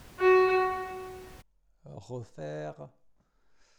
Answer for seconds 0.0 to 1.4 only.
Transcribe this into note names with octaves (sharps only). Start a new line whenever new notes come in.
F#4